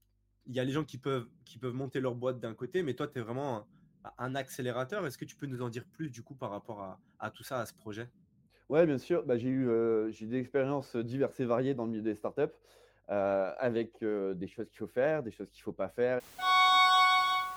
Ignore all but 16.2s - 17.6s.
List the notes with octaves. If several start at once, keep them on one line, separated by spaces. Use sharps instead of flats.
F#5 C#6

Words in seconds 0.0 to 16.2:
il y a les gens qui peuvent, qui peuvent monter leur boîte d'un côté, mais toi, tu es vraiment un accélérateur. Est-ce que tu peux nous en dire plus du coup par rapport à, tout ça, à ce projet? Oui, bien sûr. Bah, j'ai eu euh, j'ai des expériences diverses et variées dans le milieu des startups, euh, avec euh, des choses qu'il faut faire, des choses qu'il ne faut pas faire,